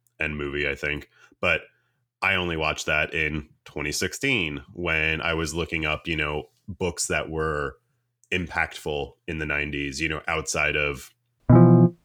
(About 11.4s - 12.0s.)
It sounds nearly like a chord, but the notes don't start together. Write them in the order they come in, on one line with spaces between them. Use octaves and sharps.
B2 E3 F3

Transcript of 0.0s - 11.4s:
and movie i think but I only watched that in 2016 when I was looking up, you know, books that were impactful in the 90s, you know, outside of